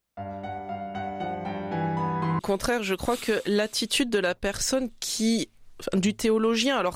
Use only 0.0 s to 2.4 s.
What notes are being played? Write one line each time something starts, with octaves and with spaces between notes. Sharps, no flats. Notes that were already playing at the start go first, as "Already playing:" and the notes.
G2 F5
G2 F#5
G2 F5
G2 F#5
F3 F#5
G2 G5
E3 G#5
B3 B5
E3 C6